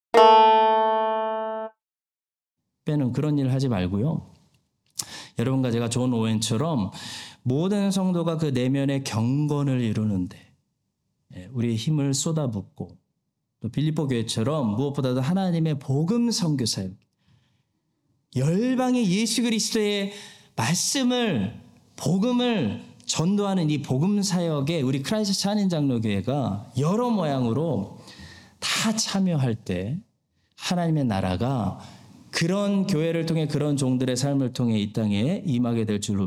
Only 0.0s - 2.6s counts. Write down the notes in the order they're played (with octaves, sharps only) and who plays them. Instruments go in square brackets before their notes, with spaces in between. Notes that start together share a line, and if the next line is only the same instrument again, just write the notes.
[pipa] A3 A#3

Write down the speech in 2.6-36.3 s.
빼는 그런 일 하지 말고요. 여러분과 제가 존 오웬처럼 모든 성도가 그 내면의 경건을 이루는데 예, 우리의 힘을 쏟아붓고 또 빌립보 교회처럼 무엇보다도 하나님의 복음 선교 사역 열방의 예수 그리스도의 말씀을 복음을 전도하는 이 복음 사역에 우리 크라이스트 찬인 장로교회가 여러 모양으로 다 참여할 때 하나님의 나라가 그런 교회를 통해 그런 종들의 삶을 통해 이 땅에 임하게 될 줄로